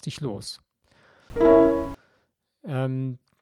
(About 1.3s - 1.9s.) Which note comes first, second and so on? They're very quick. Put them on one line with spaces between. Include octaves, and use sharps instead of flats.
A#4 E4 C#4